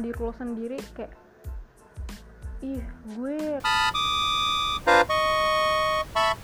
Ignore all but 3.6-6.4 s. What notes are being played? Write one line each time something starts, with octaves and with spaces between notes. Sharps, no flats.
A5 B5 D#6 F6
D6 D#6
D4 F4 B4 C5 F5 A#5
D#5 C#6
E5 A5 B5 C#6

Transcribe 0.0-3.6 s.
diri lo sendiri? Kayak ih gue